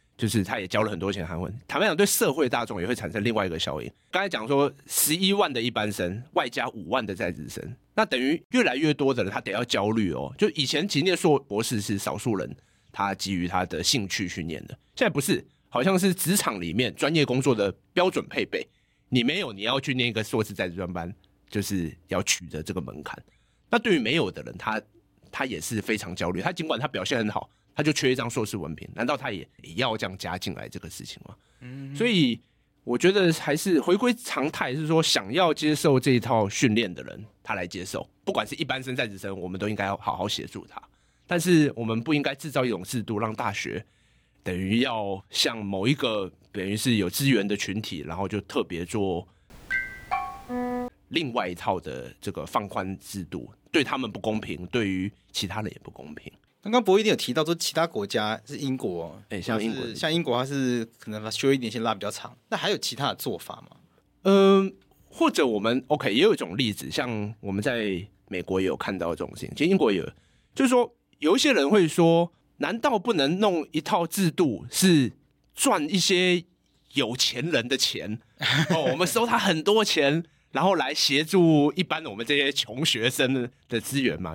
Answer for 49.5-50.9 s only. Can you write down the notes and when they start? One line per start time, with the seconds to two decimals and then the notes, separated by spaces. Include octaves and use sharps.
49.71 G6 B6 C7
50.11 F#5 G5 C#6
50.49 B3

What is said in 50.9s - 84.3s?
另外一套的这个放宽制度，对他们不公平，对于其他人也不公平。刚刚博一定有提到说，其他国家是英国，哎、欸，像英国，像英国，它是可能把修一年限拉比较长。那还有其他的做法吗？嗯、呃，或者我们 OK 也有一种例子，像我们在美国也有看到这种事情，其实英国也有，就是说有一些人会说，难道不能弄一套制度，是赚一些有钱人的钱？哦，我们收他很多钱，然后来协助一般我们这些穷学生的资源嘛？